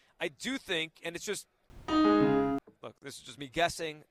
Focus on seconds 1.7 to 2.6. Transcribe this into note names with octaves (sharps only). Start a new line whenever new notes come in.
D#4
G#3
C#3